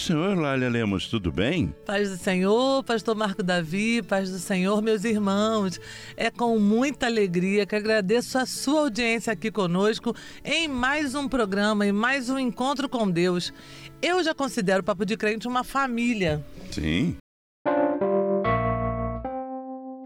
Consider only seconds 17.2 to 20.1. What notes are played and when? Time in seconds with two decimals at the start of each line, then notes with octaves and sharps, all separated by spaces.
17.66 C#4 D4 F4 C5
18.01 G3 F4
18.44 A#1 A#3 E5 C#6
19.25 C4